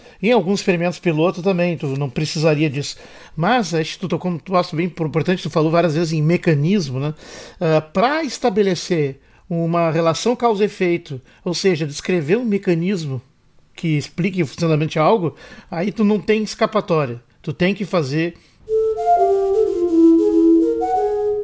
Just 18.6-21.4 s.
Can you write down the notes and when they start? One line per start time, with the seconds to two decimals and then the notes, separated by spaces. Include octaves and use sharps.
18.68 A4
18.97 F5
19.18 G4
19.54 A4
19.66 F4
19.88 E4
20.19 G#4
20.32 E4
20.61 A#4
20.81 F#5
20.96 G#4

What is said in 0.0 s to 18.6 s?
Em alguns experimentos piloto também, tu não precisaria disso. Mas acho que tu tocou, acho bem importante, tu falou várias vezes em mecanismo, né? Ah, Para estabelecer uma relação causa-efeito, ou seja, descrever um mecanismo que explique de algo, aí tu não tem escapatória. Tu tem que fazer